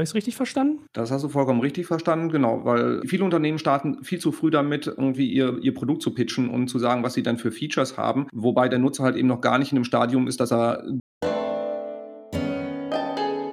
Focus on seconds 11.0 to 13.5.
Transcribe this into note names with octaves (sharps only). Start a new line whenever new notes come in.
A3 C4 D4 B4
D#3 B3 C#4
D#5 G5 A5
G#4 A4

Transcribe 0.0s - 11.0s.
Habe ich es richtig verstanden? Das hast du vollkommen richtig verstanden, genau, weil viele Unternehmen starten viel zu früh damit, irgendwie ihr, ihr Produkt zu pitchen und zu sagen, was sie dann für Features haben, wobei der Nutzer halt eben noch gar nicht in dem Stadium ist, dass er